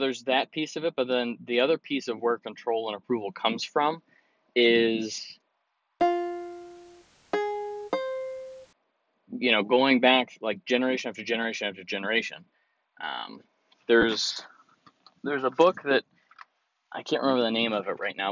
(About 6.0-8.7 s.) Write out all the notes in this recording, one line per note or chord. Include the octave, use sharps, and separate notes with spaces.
F4
G#4
C5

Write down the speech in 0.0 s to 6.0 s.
there's that piece of it but then the other piece of where control and approval comes from is